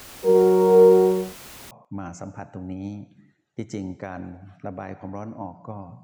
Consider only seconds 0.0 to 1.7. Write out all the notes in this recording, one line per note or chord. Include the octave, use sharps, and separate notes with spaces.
F#3 F#4 A#4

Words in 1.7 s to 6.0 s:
มาสัมผัสตรงนี้ที่จริงการระบายความร้อนออกก็